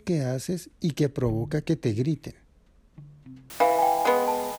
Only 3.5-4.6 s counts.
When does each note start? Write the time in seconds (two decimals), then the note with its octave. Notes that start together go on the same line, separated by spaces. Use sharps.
3.60 E3 F5
3.79 G#5
3.82 G5
4.05 G#3 B3 G#5
4.28 A5